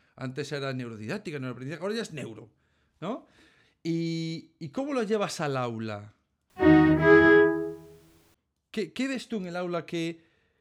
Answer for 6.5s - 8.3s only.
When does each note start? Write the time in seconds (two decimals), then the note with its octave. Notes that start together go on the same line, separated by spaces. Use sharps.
6.60 E2 D#3 D#4 F#4
7.00 E4 G#4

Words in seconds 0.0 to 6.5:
antes era neurodidáctica, neuroaprendizaje, ahora ya es neuro, ¿no? Y, cómo lo llevas al aula?